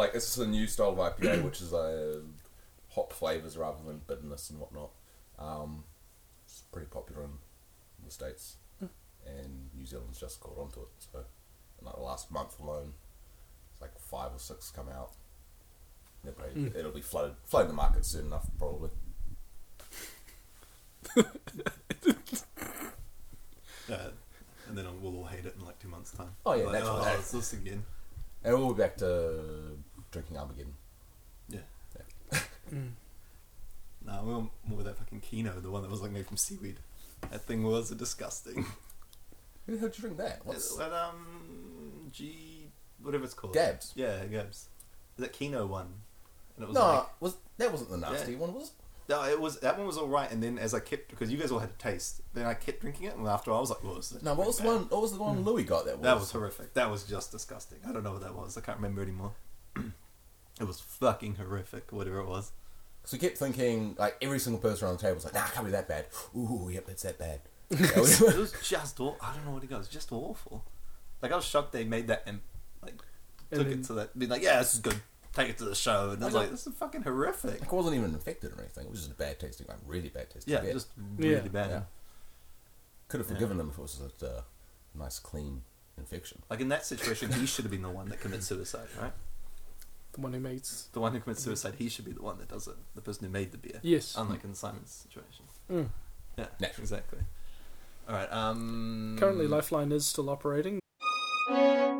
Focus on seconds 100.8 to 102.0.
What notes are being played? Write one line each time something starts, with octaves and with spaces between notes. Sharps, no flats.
D#6
B3 C#4 C#5